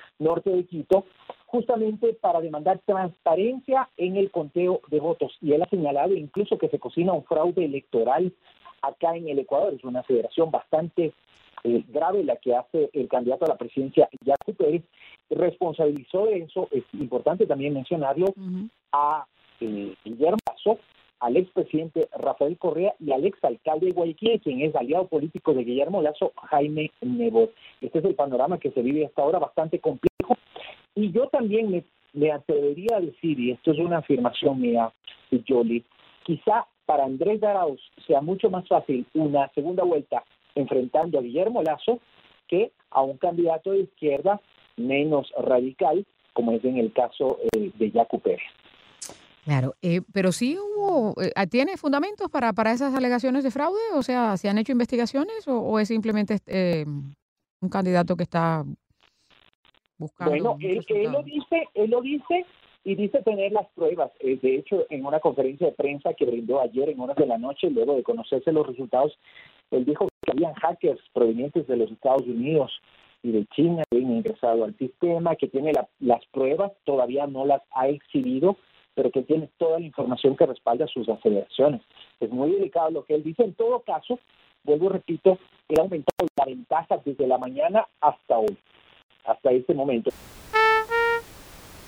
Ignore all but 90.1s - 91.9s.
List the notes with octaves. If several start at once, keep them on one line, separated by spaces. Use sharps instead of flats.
A4
A#4